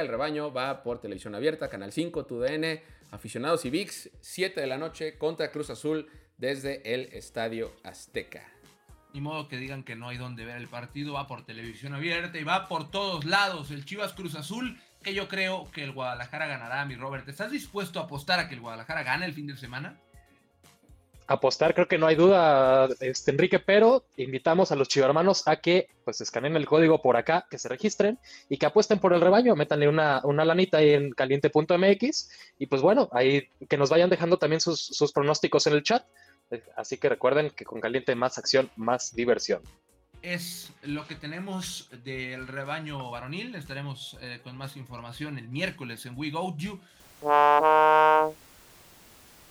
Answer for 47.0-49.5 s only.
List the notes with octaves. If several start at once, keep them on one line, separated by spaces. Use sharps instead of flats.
D3
D#3